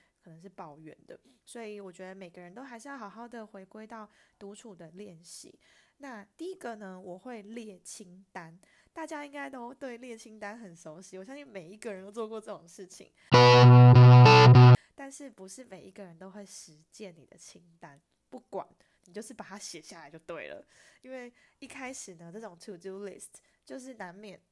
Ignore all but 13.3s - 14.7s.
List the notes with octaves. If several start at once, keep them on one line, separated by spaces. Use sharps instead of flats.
B2 B4
B2
A4
B2